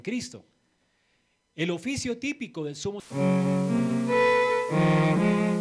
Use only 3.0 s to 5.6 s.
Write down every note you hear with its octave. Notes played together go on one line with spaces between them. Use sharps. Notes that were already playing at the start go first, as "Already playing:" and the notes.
C#3 F#3
C3 A#3
A4 B4
D#3 F3
F3 G#3